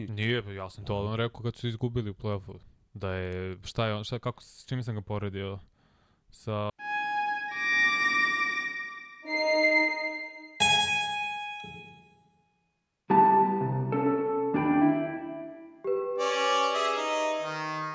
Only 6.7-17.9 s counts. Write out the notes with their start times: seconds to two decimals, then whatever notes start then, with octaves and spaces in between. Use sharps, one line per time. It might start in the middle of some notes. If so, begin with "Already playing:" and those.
6.82 G#5
7.54 D6 A#6
9.27 D#4 C7
10.60 G#5
13.10 G3 B3 E4 G4 A5
13.61 C2
13.92 C#4 A4
14.53 D#2 D4 F#4 G#4 G5 B5
14.81 E4
15.84 G4 B4
16.18 C#4 D5
16.74 G#4 E5
16.97 D#4
17.41 D#3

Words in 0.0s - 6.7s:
Nije, pa ja sam to odmah rekao kad su izgubili u play-offu. Da je, šta je on, šta, kako, s čime sam ga poredio? Sa